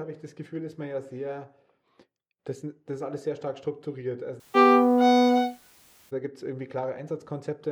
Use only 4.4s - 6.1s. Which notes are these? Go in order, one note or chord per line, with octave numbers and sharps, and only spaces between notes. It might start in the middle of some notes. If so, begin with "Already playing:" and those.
B3 G4
F#5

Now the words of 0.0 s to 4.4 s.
habe ich das Gefühl, ist man ja sehr das, das ist alles sehr stark strukturiert. Also